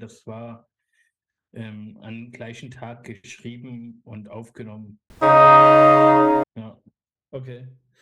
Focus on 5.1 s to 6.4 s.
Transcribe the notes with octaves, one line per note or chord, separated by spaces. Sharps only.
C#3 D#4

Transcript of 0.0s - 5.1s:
Das war ähm, am gleichen Tag geschrieben und aufgenommen.